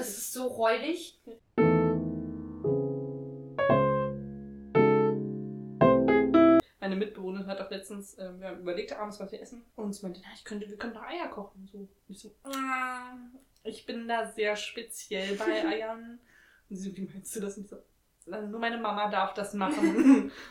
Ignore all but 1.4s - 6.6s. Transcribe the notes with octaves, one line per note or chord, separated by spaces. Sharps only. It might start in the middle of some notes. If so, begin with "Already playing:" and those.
E2 D#3 A3 A4
C#3 E3 C4 E4 G#4
C#5
C#2 C#3 G#3 C5
C#3 G#3 D#4 F#4 A4
C2 C3 E3 A3 C4 C5
G#4
E4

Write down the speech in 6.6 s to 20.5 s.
Meine Mitbewohnerin hat auch letztens, ähm, wir haben überlegt abends, was wir essen. Und sie meinte, na, ich könnte, wir können doch Eier kochen. So. Ich so, ah, ich bin da sehr speziell bei Eiern. Und sie so, wie meinst du das? Und so, "Na, nur meine Mama darf das machen.